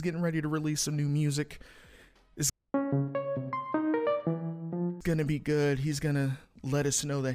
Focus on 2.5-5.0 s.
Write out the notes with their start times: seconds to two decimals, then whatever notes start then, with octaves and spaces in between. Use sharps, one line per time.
2.74 C#4
2.92 C#3
3.15 C#5
3.37 C3
3.53 C6
3.74 D#4
3.94 A#4
4.07 D5
4.27 E3
4.73 F3